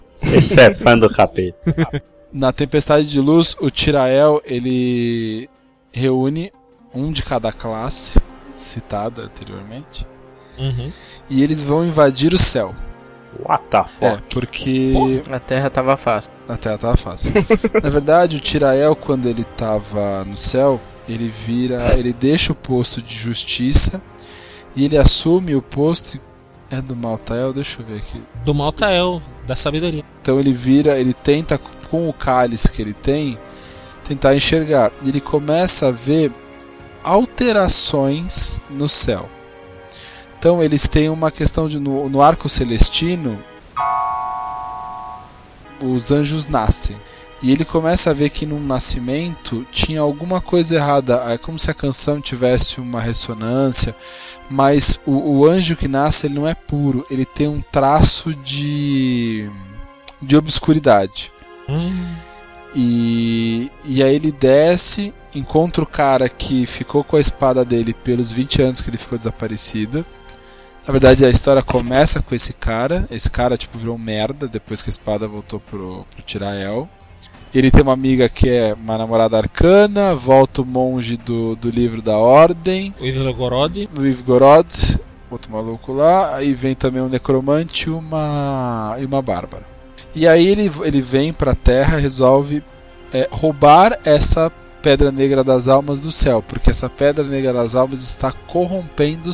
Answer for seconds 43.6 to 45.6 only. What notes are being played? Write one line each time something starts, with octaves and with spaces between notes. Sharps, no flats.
F5 F#5 A5 B5 C#6 D#6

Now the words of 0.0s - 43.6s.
Esse é fã do capeta. Na Tempestade de Luz, o Tirael ele reúne um de cada classe citada anteriormente Uhum. e eles vão invadir o céu. What the fuck? É, porque A terra tava fácil. na Terra tava fácil. Na verdade, o Tirael quando ele tava no céu, ele vira, ele deixa o posto de justiça e ele assume o posto é do Maltael, deixa eu ver aqui. Do Maltael, da sabedoria. Então ele vira, ele tenta com o cálice que ele tem tentar enxergar. E ele começa a ver alterações no céu. Então eles têm uma questão de no, no arco celestino,